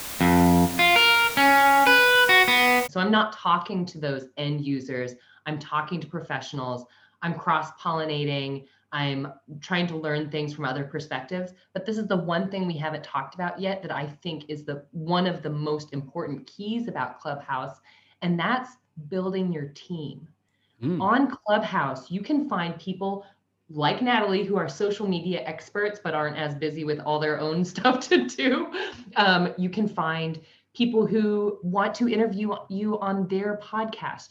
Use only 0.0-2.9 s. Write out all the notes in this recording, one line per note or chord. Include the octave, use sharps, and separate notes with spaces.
F2
F4
A#4
C#4
B4
F#4
B3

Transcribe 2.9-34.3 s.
So I'm not talking to those end users, I'm talking to professionals, I'm cross pollinating. I'm trying to learn things from other perspectives. But this is the one thing we haven't talked about yet that I think is the one of the most important keys about Clubhouse, and that's building your team. Mm. On Clubhouse, you can find people like Natalie who are social media experts but aren't as busy with all their own stuff to do. Um, you can find people who want to interview you on their podcast.